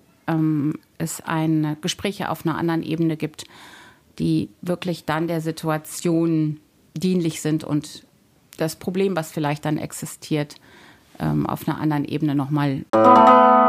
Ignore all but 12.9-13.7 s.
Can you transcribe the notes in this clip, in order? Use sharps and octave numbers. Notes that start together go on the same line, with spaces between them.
A2
B3
A3
B3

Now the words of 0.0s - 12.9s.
ähm, es ein Gespräche auf einer anderen Ebene gibt die wirklich dann der Situation dienlich sind und das Problem, was vielleicht dann existiert, ähm, auf einer anderen Ebene nochmal